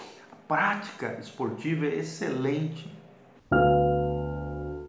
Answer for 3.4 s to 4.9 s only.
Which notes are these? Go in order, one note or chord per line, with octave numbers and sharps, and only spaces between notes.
D2 B3 F5 F6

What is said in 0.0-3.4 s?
a prática esportiva é excelente